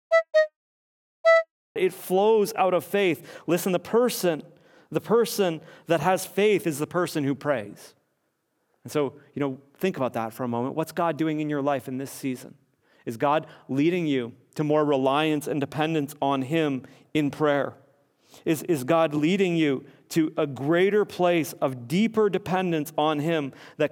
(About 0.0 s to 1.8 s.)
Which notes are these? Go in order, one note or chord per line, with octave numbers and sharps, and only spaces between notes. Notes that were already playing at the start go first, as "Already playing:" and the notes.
E5
D#5
E5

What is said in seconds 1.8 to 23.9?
It flows out of faith. Listen, the person, the person that has faith is the person who prays. And so, you know, think about that for a moment. What's God doing in your life in this season? Is God leading you to more reliance and dependence on Him in prayer? Is, is God leading you to a greater place of deeper dependence on Him that